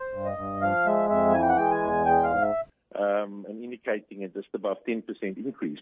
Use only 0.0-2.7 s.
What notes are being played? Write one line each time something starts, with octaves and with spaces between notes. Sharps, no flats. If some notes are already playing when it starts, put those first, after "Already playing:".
Already playing: C5
G2
D#5
G2
F3 F5
G#3 E5
F2 E5
E3 G#5
G5
F#5
G#3 G5
G#5
E2
G#3 G5
F5
G#2
E5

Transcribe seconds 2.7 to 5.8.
um, and indicating a just above 10% increase.